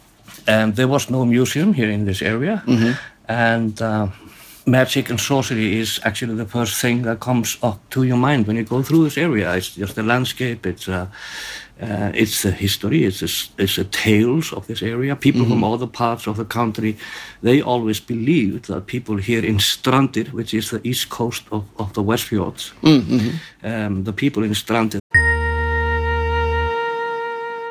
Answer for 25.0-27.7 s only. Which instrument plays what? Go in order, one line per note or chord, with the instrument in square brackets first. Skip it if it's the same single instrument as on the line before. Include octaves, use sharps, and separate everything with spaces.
[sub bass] D#2 [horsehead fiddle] A#4 [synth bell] A#6